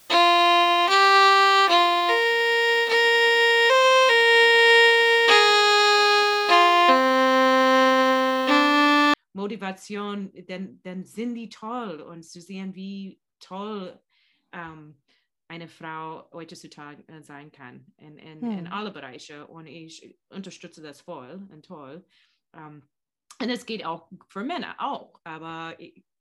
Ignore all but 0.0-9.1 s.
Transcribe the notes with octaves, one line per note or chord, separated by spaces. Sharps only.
F4
G4
F4
A#4
A#4
C5
A#4
G#4
F4
C4
D4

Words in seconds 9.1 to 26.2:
Motivation, dann, dann sind die toll. Und zu sehen, wie toll ähm, eine Frau heutzutage sein kann in, in, hm. in alle Bereiche. Und ich unterstütze das voll und toll. Ähm, und es geht auch für Männer auch, aber ich,